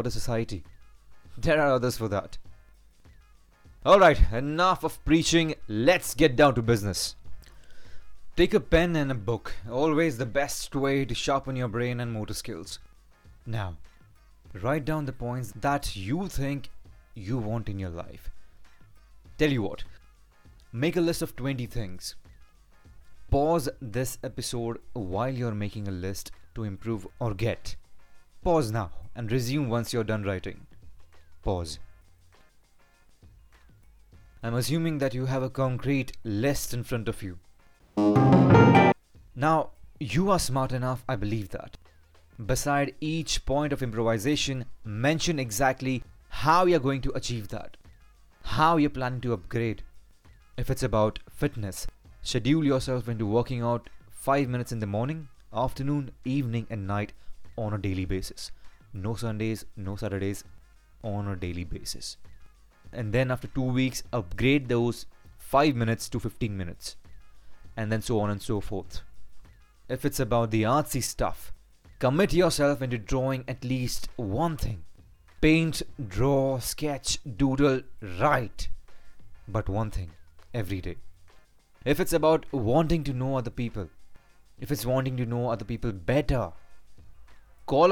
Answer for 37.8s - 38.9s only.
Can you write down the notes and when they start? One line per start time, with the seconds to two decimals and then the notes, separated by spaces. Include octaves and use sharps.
37.97 G#2
38.16 C#2 C3
38.32 C2 F#3
38.50 A1 A2 F3 A#4
38.75 B2 D5 E5 G5